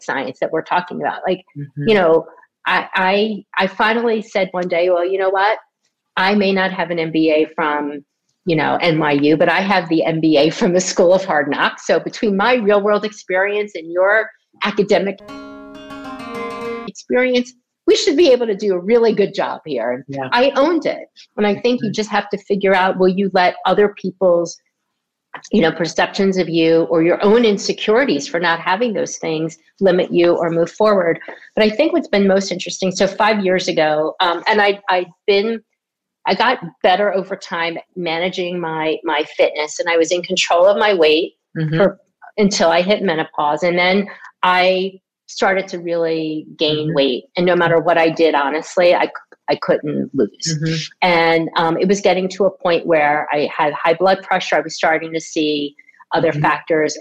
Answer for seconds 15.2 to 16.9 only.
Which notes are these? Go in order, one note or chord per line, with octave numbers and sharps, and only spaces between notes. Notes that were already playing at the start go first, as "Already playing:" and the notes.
Already playing: G#3
C#4
D#4
C#4
C4
A#3
G#3
A#3
G#3 A#3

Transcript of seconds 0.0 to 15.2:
science that we're talking about like mm-hmm. you know I, I, I finally said one day, well, you know what? I may not have an MBA from, you know, NYU, but I have the MBA from the School of Hard Knocks. So between my real world experience and your academic